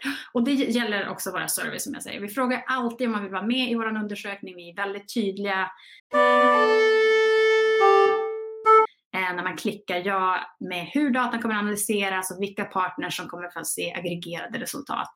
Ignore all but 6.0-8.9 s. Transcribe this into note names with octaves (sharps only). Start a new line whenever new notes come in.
B3 D5
A4
G4
A4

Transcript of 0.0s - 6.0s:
och det gäller också våra service som jag säger. Vi frågar alltid om man vill vara med i vår undersökning. Vi är väldigt tydliga